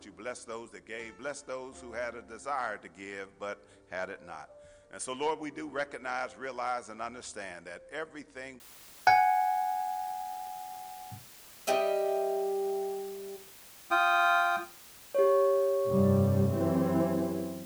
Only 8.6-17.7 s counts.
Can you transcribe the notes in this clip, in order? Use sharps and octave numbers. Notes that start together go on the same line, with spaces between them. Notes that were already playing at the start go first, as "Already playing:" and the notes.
F#5 G#5
G3 G4 D#5 E5
F4 G5 D#6
G4 C#5
F1 G2 G3
F#2 E3 C4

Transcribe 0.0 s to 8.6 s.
you bless those that gave, bless those who had a desire to give but had it not. And so, Lord, we do recognize, realize, and understand that everything